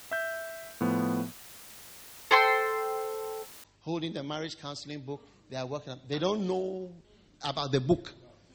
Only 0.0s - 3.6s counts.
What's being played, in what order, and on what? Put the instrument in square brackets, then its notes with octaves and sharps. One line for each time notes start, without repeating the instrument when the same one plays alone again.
[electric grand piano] E5 G6
A2 F3 B3
[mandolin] A4 C5 G5 C6